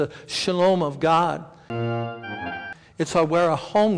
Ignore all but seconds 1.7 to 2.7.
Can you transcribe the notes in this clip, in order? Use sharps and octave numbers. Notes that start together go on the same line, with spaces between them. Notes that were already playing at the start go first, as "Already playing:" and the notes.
Already playing: A#2 F5
G#2 G5
F2 G#5
F5
G5